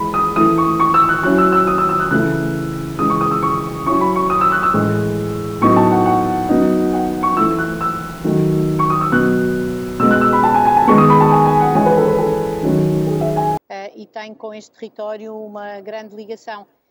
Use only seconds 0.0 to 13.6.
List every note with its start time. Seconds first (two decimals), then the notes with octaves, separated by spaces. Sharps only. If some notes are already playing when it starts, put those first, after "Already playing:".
Already playing: E3 G#3 B5
0.14 D#6
0.36 E3 A3 E4 D#6
0.58 C#6
0.80 C#6
0.94 E6
1.09 F#6
1.23 F#3 C#4 E4 F#6
1.38 E6
1.52 E6
1.67 D#6
1.78 E6
1.89 E6
2.00 F#6
2.11 C#3 E3 A3 E4 F#6
2.99 C#3 E3 G#3 D#6
3.10 C#6
3.21 D#6
3.31 E6
3.43 C#6
3.86 F#3 C#4 E4 C#6
4.01 B5
4.16 C#6
4.30 D#6
4.41 E6
4.52 F#6
4.63 E6
4.74 A2 E3 G#3
5.61 A2 F#3 B3 D#4 C#6
5.76 A5
5.91 F#5
6.06 F#5
6.49 F#3 B3 D#4
6.93 F#5
7.23 C#6
7.37 E3 A3 E4 E6
7.59 F#6
7.81 E6
8.24 D#3 F#3 A3
8.79 C#6
8.90 D#6
9.01 E6
9.12 B2 F#3 B3 F#6
9.99 B2 G#3 B3 E6
10.11 F#6
10.21 E6
10.33 B5
10.43 A5
10.54 G#5
10.65 G#5
10.77 A5
10.87 D#3 G#3 B3 C#6
10.98 D#6
11.10 B5
11.20 A5
11.31 G#5
11.46 G#5
11.60 F#5
11.75 E3 G#3 C#4 E4 G#5
11.86 B4
11.97 A4
12.08 B4
12.18 A4
12.63 D#3 F#3 A3 C#4
13.06 G#4
13.21 E5
13.36 G#5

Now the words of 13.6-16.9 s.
E tenho com este território uma grande ligação